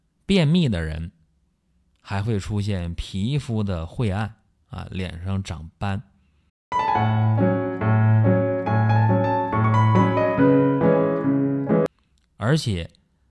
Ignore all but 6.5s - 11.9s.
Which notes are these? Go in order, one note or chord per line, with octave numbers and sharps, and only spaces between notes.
B5
A5
G#5
A2 F#5
F#3 C#4
A2
F#3 C#4
A2 G#5
G#5
A5
F#3 C#4
A5
A2 C#6
C#6
B5
F#3 C#4 B5
D#5
C#3 B4
E3 G#3 C#4
C#3
E3 G#3 C#4